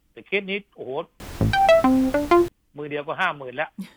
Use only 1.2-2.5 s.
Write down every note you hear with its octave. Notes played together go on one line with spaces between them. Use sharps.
A1
G5
E5
C4
D4
F4